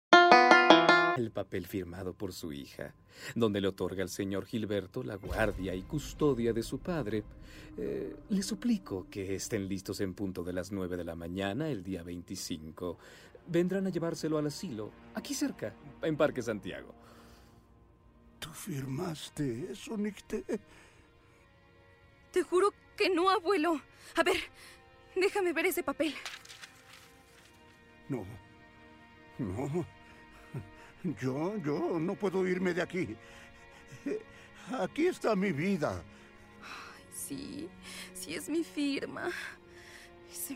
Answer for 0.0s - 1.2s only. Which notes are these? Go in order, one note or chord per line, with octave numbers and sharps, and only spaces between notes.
F4
B3
F4
E3
F4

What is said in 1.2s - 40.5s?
el papel firmado por su hija, donde le otorga al señor Gilberto la guardia y custodia de su padre. Eh, le suplico que estén listos en punto de las nueve de la mañana el día 25. Vendrán a llevárselo al asilo, aquí cerca, en Parque Santiago. ¿Tú firmaste eso, Nicte? Te juro que no, abuelo. A ver, déjame ver ese papel. No. No. Yo, yo no puedo irme de aquí. Aquí está mi vida. Ay, sí, sí es mi firma. Ese